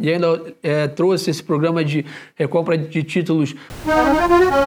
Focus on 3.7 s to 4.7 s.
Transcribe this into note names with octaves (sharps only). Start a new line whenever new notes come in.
D#4
B3
C#4
D#4
F4
F4
F#4
C#4